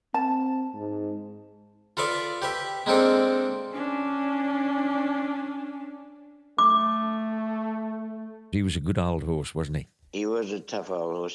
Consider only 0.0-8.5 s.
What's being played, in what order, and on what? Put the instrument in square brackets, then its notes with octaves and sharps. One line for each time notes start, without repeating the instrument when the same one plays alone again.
[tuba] C4 [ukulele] A5
[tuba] G#2
[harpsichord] F4 A4 B4 D5 E5
G4 B4 E5
G#3 A#3 C4 D4 A4
[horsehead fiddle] C#4 D4
[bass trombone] A3 [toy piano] D6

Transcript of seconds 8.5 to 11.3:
He was a good old horse, wasn't he? He was a tough old horse.